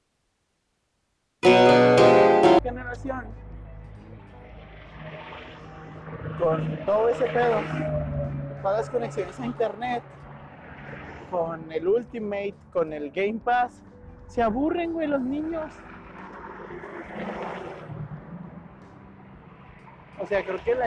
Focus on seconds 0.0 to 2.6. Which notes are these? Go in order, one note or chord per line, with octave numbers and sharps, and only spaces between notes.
B2 F#3 B4
D4 G#4
F3 G#3 G4
F#3 E4 F4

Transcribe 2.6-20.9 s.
generación? Con todo ese pedo, todas las conexiones a internet, con el Ultimate, con el Game Pass. Se aburren, güey, los niños. O sea, creo que la